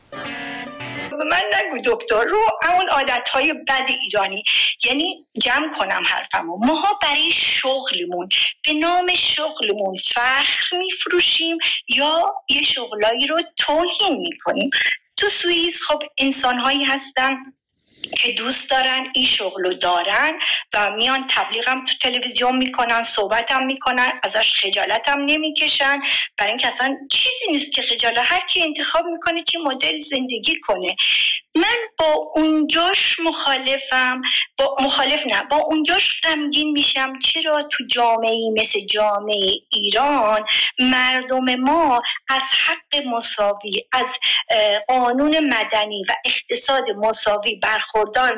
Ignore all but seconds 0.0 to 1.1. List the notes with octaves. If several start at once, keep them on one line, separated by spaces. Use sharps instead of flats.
G#2 C3 D5
A#3 B3 C#4
D5
B2 E4
F#2 A#2 C#3 D4